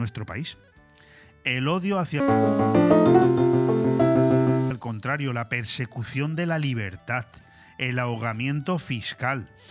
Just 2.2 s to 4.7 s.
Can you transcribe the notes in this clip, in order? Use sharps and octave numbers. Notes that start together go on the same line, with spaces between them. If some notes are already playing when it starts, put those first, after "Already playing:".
Already playing: C#4
A2
G#3
A2
F3 D4
A3 D#4
C3 F4
F#4
C3 F4
C3 F4
C3
A3
C3
C3 E4
C3
C3
C3